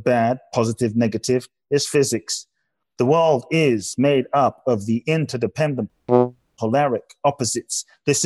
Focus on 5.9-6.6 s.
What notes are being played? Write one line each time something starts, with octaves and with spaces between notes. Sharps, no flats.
B2